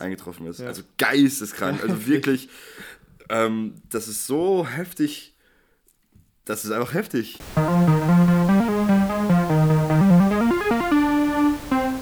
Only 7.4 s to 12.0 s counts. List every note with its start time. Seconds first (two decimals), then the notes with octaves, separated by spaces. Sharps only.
7.57 D#3
7.68 F3
7.87 D#3
8.01 D#3
8.09 F3
8.28 F3
8.49 G3
8.60 A#3
8.68 G#3
8.89 G3
9.09 G#3
9.29 F3
9.50 D#3
9.70 D#3
9.90 D#3
10.01 G3
10.10 F3
10.20 G3
10.31 G#3
10.41 A#3
10.51 F4
10.61 G#4
10.71 A#3
10.80 F4
10.91 D4
11.71 C4